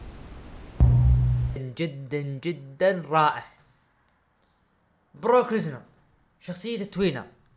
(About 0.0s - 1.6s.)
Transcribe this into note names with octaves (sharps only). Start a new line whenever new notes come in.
B1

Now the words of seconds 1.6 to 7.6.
جدا جدا رائع. بروك ليزنر شخصية tweener